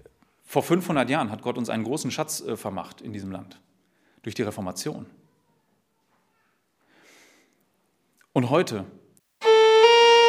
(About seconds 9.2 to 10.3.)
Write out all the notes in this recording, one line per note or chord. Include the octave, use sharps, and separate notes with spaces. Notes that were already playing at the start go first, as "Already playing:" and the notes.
A4
A#4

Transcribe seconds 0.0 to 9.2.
Vor 500 Jahren hat Gott uns einen großen Schatz äh, vermacht in diesem Land. Durch die Reformation. Und heute,